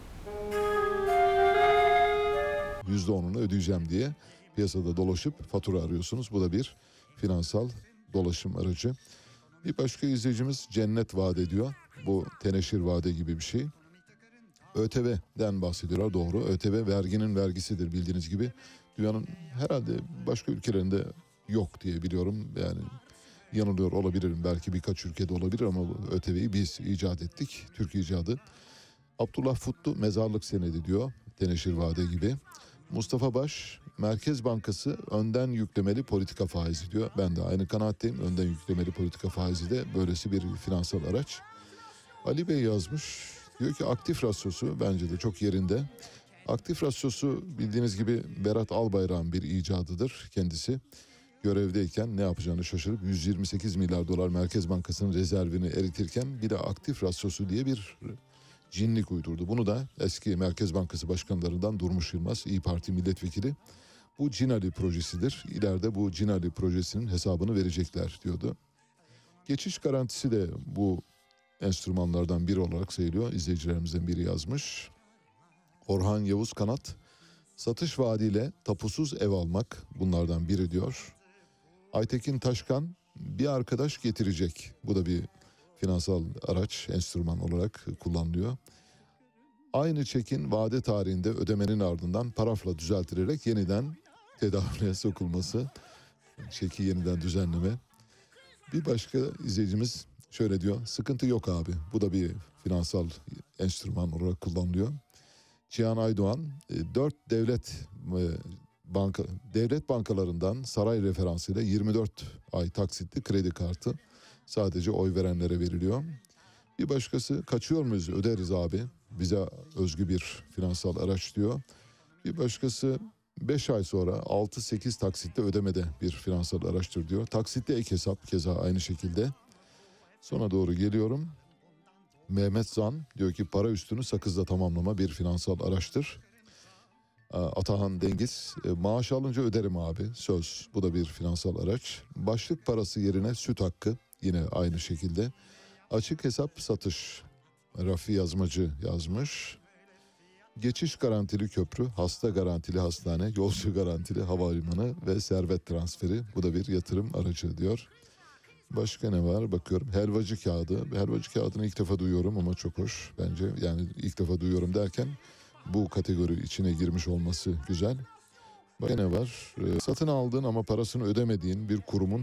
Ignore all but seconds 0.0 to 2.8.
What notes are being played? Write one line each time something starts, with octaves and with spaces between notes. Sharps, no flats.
G#3
G#4
G4
F5
G#4
D5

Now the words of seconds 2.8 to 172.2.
%10'unu ödeyeceğim diye piyasada dolaşıp fatura arıyorsunuz. Bu da bir finansal dolaşım aracı. Bir başka izleyicimiz cennet vaat ediyor. Bu teneşir vade gibi bir şey. ÖTV'den bahsediyorlar doğru. ÖTV verginin vergisidir bildiğiniz gibi. Dünyanın herhalde başka ülkelerinde yok diye biliyorum. Yani yanılıyor olabilirim. Belki birkaç ülkede olabilir ama ÖTV'yi biz icat ettik. Türk icadı. Abdullah Futlu mezarlık senedi diyor. Teneşir vade gibi. Mustafa Baş Merkez Bankası önden yüklemeli politika faizi diyor. Ben de aynı kanaatteyim. Önden yüklemeli politika faizi de böylesi bir finansal araç. Ali Bey yazmış. Diyor ki aktif rasyosu bence de çok yerinde. Aktif rasyosu bildiğiniz gibi Berat Albayrak'ın bir icadıdır kendisi. Görevdeyken ne yapacağını şaşırıp 128 milyar dolar Merkez Bankası'nın rezervini eritirken bir de aktif rasyosu diye bir cinlik uydurdu. Bunu da eski Merkez Bankası başkanlarından Durmuş Yılmaz, İyi Parti milletvekili. Bu Cinali projesidir. İleride bu Cinali projesinin hesabını verecekler diyordu. Geçiş garantisi de bu enstrümanlardan biri olarak sayılıyor. İzleyicilerimizden biri yazmış. Orhan Yavuz Kanat, satış vaadiyle tapusuz ev almak bunlardan biri diyor. Aytekin Taşkan, bir arkadaş getirecek. Bu da bir finansal araç, enstrüman olarak kullanılıyor. Aynı çekin vade tarihinde ödemenin ardından parafla düzeltilerek yeniden tedavüle sokulması, çeki yeniden düzenleme. Bir başka izleyicimiz şöyle diyor, sıkıntı yok abi. Bu da bir finansal enstrüman olarak kullanılıyor. Cihan Aydoğan, e, dört devlet e, banka devlet bankalarından saray referansıyla 24 ay taksitli kredi kartı sadece oy verenlere veriliyor. Bir başkası kaçıyor muyuz öderiz abi bize özgü bir finansal araç diyor. Bir başkası 5 ay sonra 6-8 taksitle ödemede bir finansal araçtır diyor. Taksitle ek hesap keza aynı şekilde. Sona doğru geliyorum. Mehmet Zan diyor ki para üstünü sakızla tamamlama bir finansal araçtır. Atahan Dengiz e, maaş alınca öderim abi söz bu da bir finansal araç. Başlık parası yerine süt hakkı yine aynı şekilde. Açık hesap satış Rafi Yazmacı yazmış. Geçiş garantili köprü, hasta garantili hastane, yolcu garantili havalimanı ve servet transferi. Bu da bir yatırım aracı diyor. Başka ne var bakıyorum. Helvacı kağıdı. Helvacı kağıdını ilk defa duyuyorum ama çok hoş bence. Yani ilk defa duyuyorum derken bu kategori içine girmiş olması güzel. Başka ne var? Ee, satın aldığın ama parasını ödemediğin bir kurumun